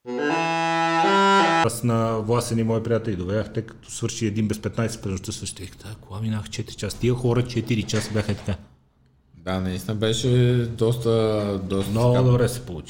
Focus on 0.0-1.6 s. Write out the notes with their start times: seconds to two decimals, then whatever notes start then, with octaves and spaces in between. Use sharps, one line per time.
0.06 B2
0.18 D3
0.30 E3
1.04 G3
1.40 E3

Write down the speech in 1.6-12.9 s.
аз на Власен и мои приятели доведах, тъй като свърши един без 15 през нощта, свърши, тъй като кола минах 4 часа. Тия хора 4 часа бяха така. Да, наистина беше доста, доста Много така добре се получи.